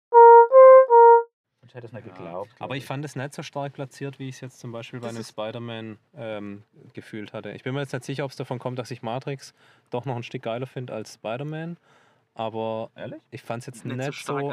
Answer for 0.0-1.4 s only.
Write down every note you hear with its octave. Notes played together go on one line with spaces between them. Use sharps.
A#4
C5
A#4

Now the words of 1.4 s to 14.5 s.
sonst hätte es nicht geglaubt. Aber ich fand es nicht so stark platziert, wie ich es jetzt zum Beispiel bei Das einem Spider-Man ähm, gefühlt hatte. Ich bin mir jetzt nicht sicher, ob es davon kommt, dass ich Matrix doch noch ein Stück geiler finde als Spider-Man. Aber Ehrlich? ich fand es jetzt Nicht, nicht, so stark, so.